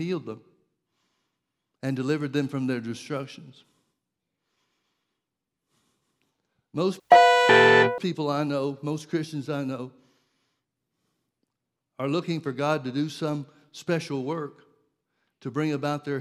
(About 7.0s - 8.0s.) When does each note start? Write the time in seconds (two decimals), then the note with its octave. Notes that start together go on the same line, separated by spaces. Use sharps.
7.12 B4 F5
7.49 A#2 G4 A4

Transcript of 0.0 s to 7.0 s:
healed them and delivered them from their destructions. Most